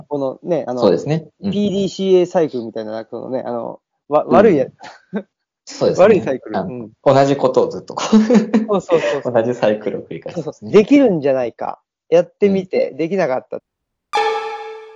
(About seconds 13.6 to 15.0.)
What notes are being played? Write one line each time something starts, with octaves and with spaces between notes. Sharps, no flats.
A4 G#5 D6